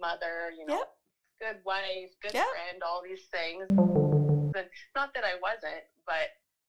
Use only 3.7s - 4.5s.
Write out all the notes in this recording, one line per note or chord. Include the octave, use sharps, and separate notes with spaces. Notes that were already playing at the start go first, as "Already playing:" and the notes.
Already playing: G3
F3
D3
D3
D3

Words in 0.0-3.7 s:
mother, you know, Yep. good wife, good Yep. friend, all these things.